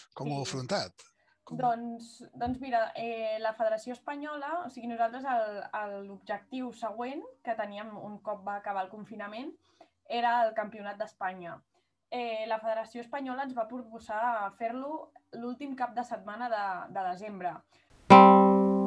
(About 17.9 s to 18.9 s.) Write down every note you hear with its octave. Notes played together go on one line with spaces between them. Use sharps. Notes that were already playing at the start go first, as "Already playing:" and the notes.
G3 C4